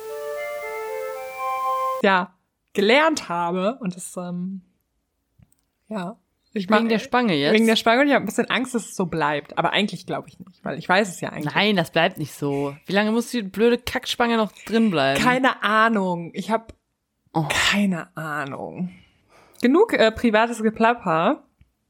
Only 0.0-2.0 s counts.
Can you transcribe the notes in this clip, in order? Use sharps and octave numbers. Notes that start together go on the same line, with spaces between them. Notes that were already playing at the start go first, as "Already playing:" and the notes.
Already playing: A4
D5
F5
A4
C5
G5
C6
C5